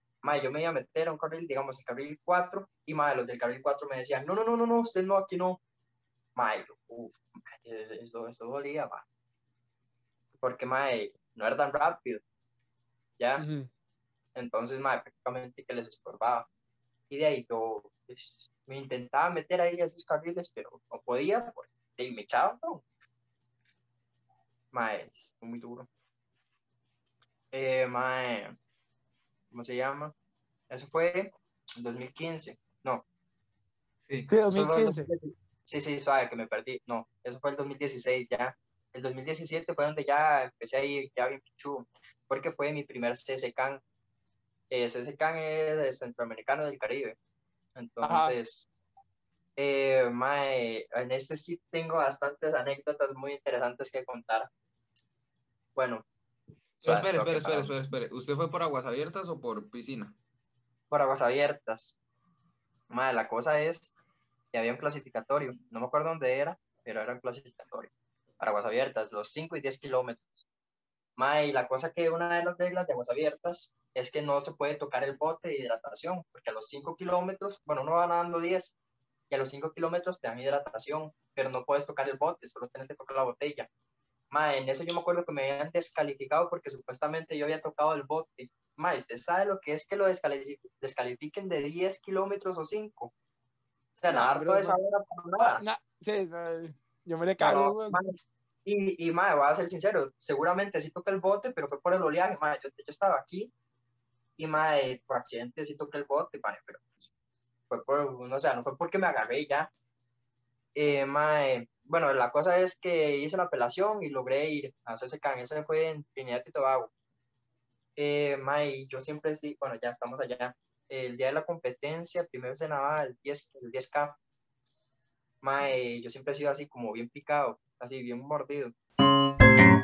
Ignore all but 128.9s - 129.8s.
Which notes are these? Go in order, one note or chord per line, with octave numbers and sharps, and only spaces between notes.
C#3 C6 F#7
A2 C3 C5 G#6 C7
F#2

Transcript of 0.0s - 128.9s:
Mae, yo me iba a meter a un carril, digamos, el carril 4, y mae, los del carril 4 me decían, no, no, no, no, no, usted no, aquí no. Mae, yo, uf, mae, eso, eso, dolía, mae. Porque, mae, no era tan rápido, ya. Ujú. Entonces, mae, prácticamente que les estorbaba. Y de ahí yo pues, me intentaba meter ahí a esos carriles, pero no podía porque me echaban, ¿no? Mae, es muy duro. Eh, mae, ¿cómo se llama? Eso fue en 2015. No, Sí. Sí, eso fue en 2015. 2016. Sí, sí, suave, que me perdí. No, eso fue el 2016 ya. El 2017 fue donde ya empecé a ir ya bien pichudo, porque fue mi primer CSCAN. Eh, CSCAN es el Centroamericano del Caribe. Entonces, eh, mae, en este sí tengo bastantes anécdotas muy interesantes que contar. Bueno. Pero espere, espere, espere, espere, espere. ¿Usted fue por aguas abiertas o por piscina? por aguas abiertas. Madre, la cosa es que había un clasificatorio, no me acuerdo dónde era, pero era un clasificatorio para aguas abiertas, los 5 y 10 kilómetros. Madre, y la cosa que una de las reglas de aguas abiertas es que no se puede tocar el bote de hidratación, porque a los 5 kilómetros, bueno, uno va nadando 10, y a los 5 kilómetros te dan hidratación, pero no puedes tocar el bote, solo tienes que tocar la botella. Madre, en eso yo me acuerdo que me habían descalificado porque supuestamente yo había tocado el bote. Mae, ¿usted sabe lo que es que lo descalifi- descalifiquen de 10 kilómetros o 5? sea, No, nadar bro, toda esa no. hora para Ah, nada. na- sí, no, yo me le No, cago, güey. mae, Y, y mae, voy a ser sincero, seguramente sí toqué el bote, pero fue por el oleaje, mae. Yo, yo estaba aquí y mae, por accidente sí toqué el bote, mae, pero pues, fue por, no sé, no fue porque me agarré ya. Eh, mae, bueno, la cosa es que hice la apelación y logré ir a CSCAN, ese fue en Trinidad y Tobago. Eh, mae, yo siempre sí, bueno, ya estamos allá. El día de la competencia, primero se nadaba el 10, el 10K. Mae, yo siempre he sido así como bien picado, así bien mordido.